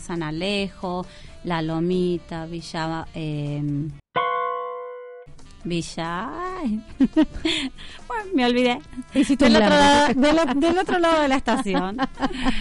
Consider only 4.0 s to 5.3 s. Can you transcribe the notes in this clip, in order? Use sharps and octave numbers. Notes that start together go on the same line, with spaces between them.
B4 F5 C6 C#6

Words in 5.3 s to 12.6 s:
Villa. bueno, me olvidé. Del otro, lado, del, del otro lado de la estación.